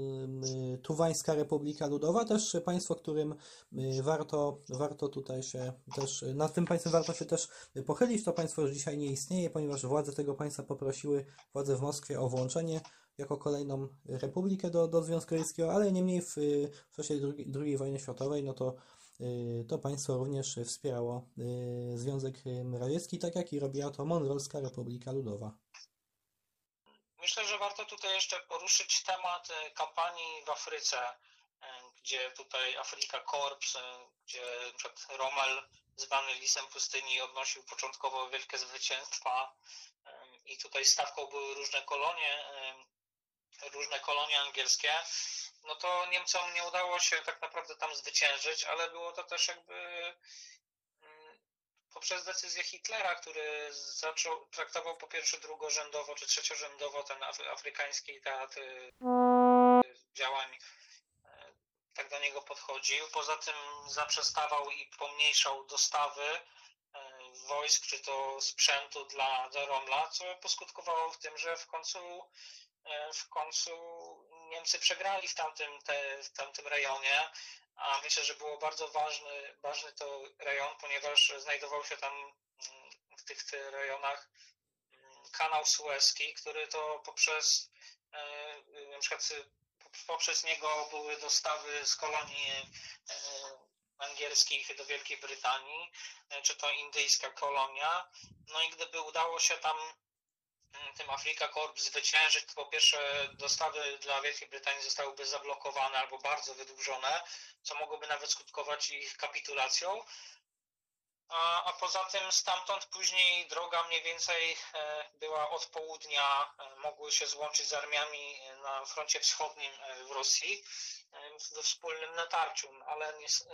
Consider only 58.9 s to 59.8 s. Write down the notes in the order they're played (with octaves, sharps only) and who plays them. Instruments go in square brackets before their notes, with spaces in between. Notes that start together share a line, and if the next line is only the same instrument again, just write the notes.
[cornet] B3